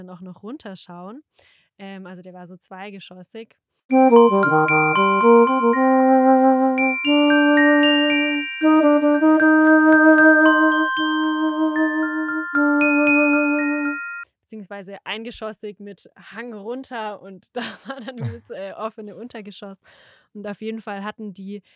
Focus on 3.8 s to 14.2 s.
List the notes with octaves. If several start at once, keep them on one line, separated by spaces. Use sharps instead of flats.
C4 D7
A#3
C6
G3
D3 F6
D#3
D#3 D7
G3 C6
A#3 C6
C4 C6
A#3
C4 A#6
C6
F6
C6
D7
D4 F7
G6
A#6
F7
D7
A#6
D#4 G6
D4
G6
D4
G6
D#4
D#4 G6
G6
G6
G6
C6
G7
D#4 G7
G6
G6
A6
F6
F6
D4 F6
D#7
D#7
F6
A#6
F6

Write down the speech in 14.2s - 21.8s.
beziehungsweise eingeschossig mit Hang runter und da war dann das äh, offene Untergeschoss. Und auf jeden Fall hatten die